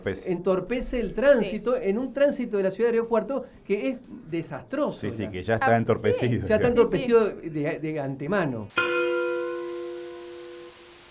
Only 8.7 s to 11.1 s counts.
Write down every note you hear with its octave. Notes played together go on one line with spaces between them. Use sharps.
F4 B4 F6